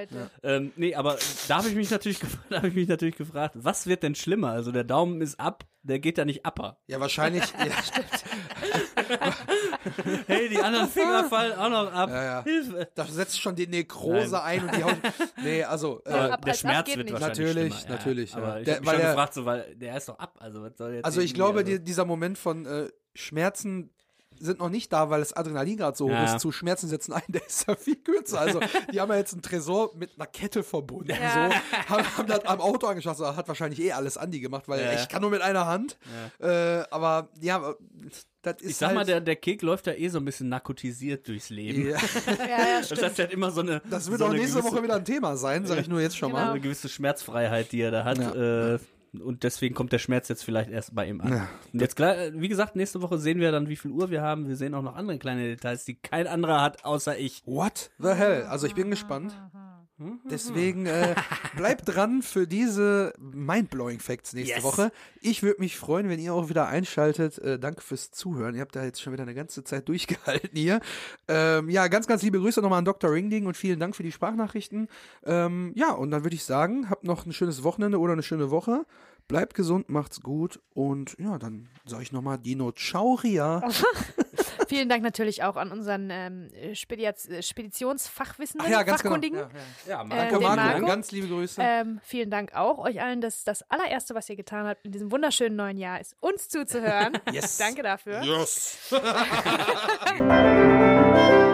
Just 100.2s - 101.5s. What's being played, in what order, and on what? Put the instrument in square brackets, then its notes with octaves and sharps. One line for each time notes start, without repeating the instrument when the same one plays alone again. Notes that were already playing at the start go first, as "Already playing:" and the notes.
Already playing: [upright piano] C3 G3 C4
[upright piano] C2 [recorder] C5
[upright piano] G3 [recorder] A4
[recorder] G4
[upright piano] C3 [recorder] A4
[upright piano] G3 [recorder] A4
[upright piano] G2 [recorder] A4
[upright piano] E4 [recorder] C5
[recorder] G4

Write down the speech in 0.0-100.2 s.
Leute. Ähm, nee, aber da habe ich mich natürlich da habe ich mich natürlich gefragt, was wird denn schlimmer? Also der Daumen ist ab, der geht ja nicht upper. Ja, wahrscheinlich. ja, stimmt. Hey, die anderen Finger fallen auch noch ab. Ja, ja. Hilfe. Da setzt schon die Nekrose Nein. ein und die Haut. Nee, also. Äh, der ab Schmerz wird nicht. wahrscheinlich Natürlich, schlimmer. natürlich, Ja, ja. aber ich Der- habe mich weil schon der- gefragt, so, weil der ist doch ab. Also was soll jetzt also ich glaube, also- die, dieser Moment von äh, Schmerzen sind noch nicht da, weil das Adrenalin gerade so hoch Ja. ist. Zu Schmerzen setzen ein, der ist ja viel kürzer. Also die haben ja jetzt einen Tresor mit einer Kette verbunden. Ja. So, haben, haben das am Auto angeschlossen. Hat wahrscheinlich eh alles Andi gemacht, weil Ja. ich kann nur mit einer Hand. Äh, aber ja, das ist ich sag halt, mal, der, der Kek läuft ja eh so ein bisschen narkotisiert durchs Leben. Ja, Ja, ja, Das heißt, er hat immer so eine. das wird so auch nächste gewisse, Woche wieder ein Thema sein, sage ich nur jetzt schon Genau. mal. eine gewisse Schmerzfreiheit, die er da hat. Ja. Äh, und deswegen kommt der Schmerz jetzt vielleicht erst bei ihm an. Ja. Und jetzt klar, wie gesagt, nächste Woche sehen wir dann, wie viel Uhr wir haben. Wir sehen auch noch andere kleine Details, die kein anderer hat, außer ich. What the hell? Also ich bin gespannt. Deswegen äh, bleibt dran für diese Mindblowing Facts nächste Yes. Woche. Ich würde mich freuen, wenn ihr auch wieder einschaltet. Äh, danke fürs Zuhören. Ihr habt da jetzt schon wieder eine ganze Zeit durchgehalten hier. Ähm, ja, ganz, ganz liebe Grüße nochmal an Dr. Ringding und vielen Dank für die Sprachnachrichten. Ähm, ja, und dann würde ich sagen, habt noch ein schönes Wochenende oder eine schöne Woche. Bleibt gesund, macht's gut und ja, dann sage ich nochmal Dino Ciao, Ria. Vielen Dank natürlich auch an unseren ähm, äh, Speditionsfachwissenden, Ach ja, ganz genau. Fachkundigen. Ja, ja. Ja, Äh, Danke, den Marco. Marco. Ganz liebe Grüße. Ähm, vielen Dank auch euch allen. Das das allererste, was ihr getan habt in diesem wunderschönen neuen Jahr, ist uns zuzuhören. Yes. Danke dafür. Yes.